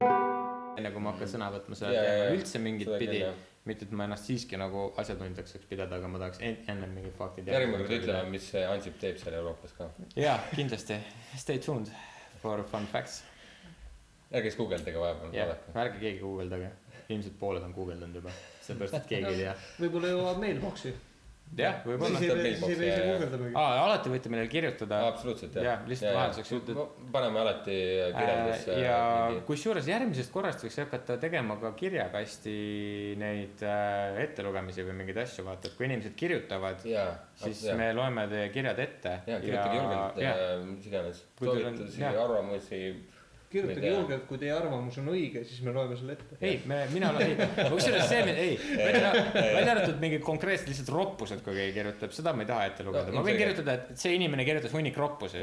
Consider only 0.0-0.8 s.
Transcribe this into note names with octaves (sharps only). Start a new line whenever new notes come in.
B3 G4 B4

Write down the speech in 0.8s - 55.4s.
enne kui ma hakkan sõna võtma selle ja. üldse mingit Seda pidi mitte, et ma ennast siiski nagu asjatundjaks saaks pidada, aga ma tahaks en- ennem mingid faktid. järgmine kord ütleme, mis see Ansip teeb seal Euroopas ka. jaa, kindlasti, stay tuned for fun facts. Ärge siis guugeldage vahepeal, jah, vaadake. ärge keegi guugeldage, ilmselt pooled on guugeldanud juba, sellepärast et keegi ei tea. võib-olla jõuab mailbox'i. jah, võib-olla aa, alati võite meile kirjutada. absoluutselt jah. jah, lihtsalt vahelduseks ütled. paneme alati kirjeldesse Äh, ja mingi- kusjuures järgmisest korrast võiks hakata tegema ka kirjakasti neid äh, ettelugemisi või mingeid asju, vaata, et kui inimesed kirjutavad, siis jah. me loeme teie kirjad ette. ja kirjutage julgelt äh, mis iganes, soovitusi, arvamusi. Kirjutage julgelt, kui teie arvamus on õige, siis me loeme selle ette. ei, me, mina olen, ei, kusjuures see, ei, välja arvatud mingid konkreetsed lihtsalt roppused, kui keegi kirjutab, seda ma ei taha ette lugeda. No, ma võin kirjutada, et see inimene kirjutas hunnik roppusi.